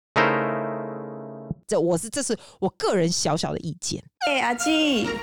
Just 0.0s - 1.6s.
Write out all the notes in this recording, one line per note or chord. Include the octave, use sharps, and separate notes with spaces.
C#3 A3 D#4 E4 A#4 C5